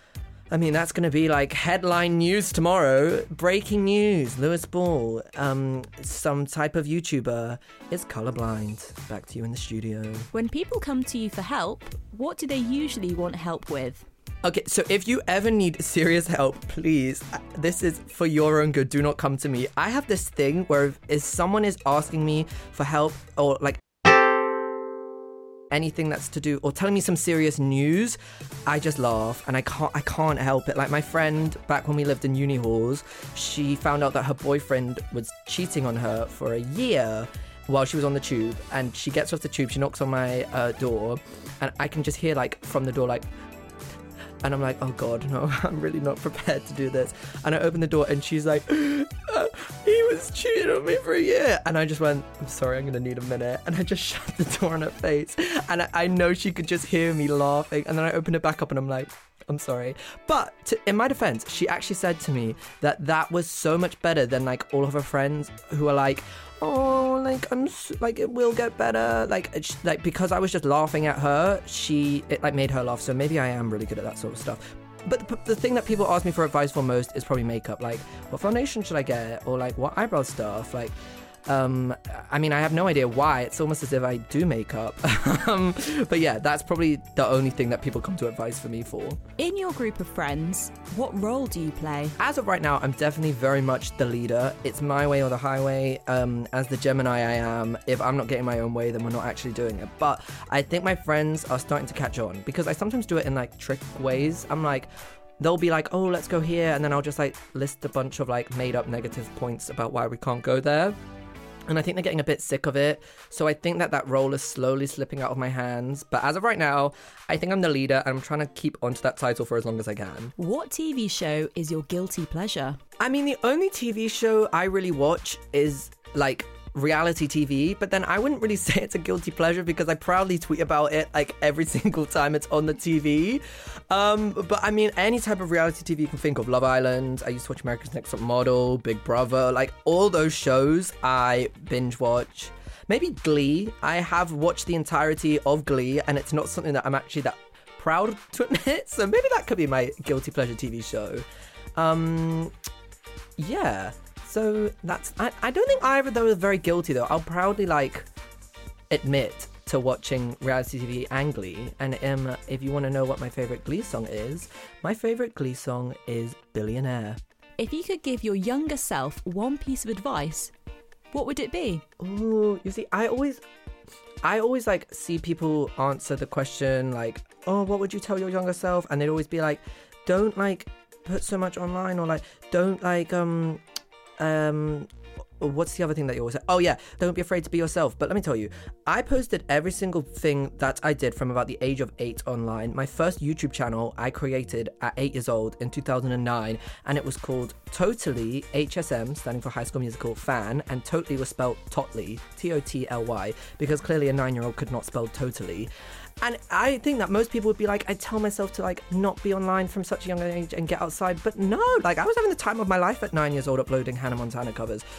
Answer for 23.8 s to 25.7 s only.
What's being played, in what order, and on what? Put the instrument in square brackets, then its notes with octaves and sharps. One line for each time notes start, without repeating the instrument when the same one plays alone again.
[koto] C4 G4 A4